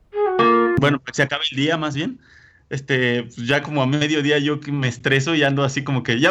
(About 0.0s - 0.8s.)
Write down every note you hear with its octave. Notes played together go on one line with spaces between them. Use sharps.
G#4
F#4
A#3 F4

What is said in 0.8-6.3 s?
Bueno, para que se acabe el día más bien. Este, pues ya como a mediodía yo me estreso y ando así como que ya